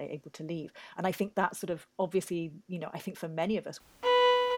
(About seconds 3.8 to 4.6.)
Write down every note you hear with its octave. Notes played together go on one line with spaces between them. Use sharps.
B4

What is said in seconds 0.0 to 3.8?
able to leave. And I think that sort of obviously, you know, I think for many of us,